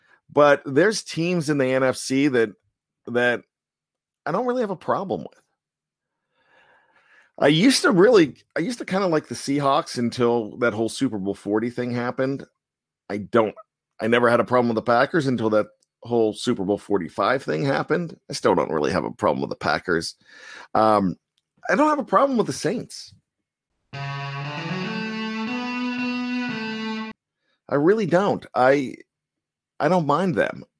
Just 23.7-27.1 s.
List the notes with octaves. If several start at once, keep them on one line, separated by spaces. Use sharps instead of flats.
C#3
D3
E3
F#3
A3
B3
B3
A3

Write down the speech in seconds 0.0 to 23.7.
but there's teams in the NFC that that I don't really have a problem with. I used to really, I used to kind of like the Seahawks until that whole Super Bowl 40 thing happened. I don't, I never had a problem with the Packers until that whole Super Bowl 45 thing happened. I still don't really have a problem with the Packers. Um, I don't have a problem with the Saints.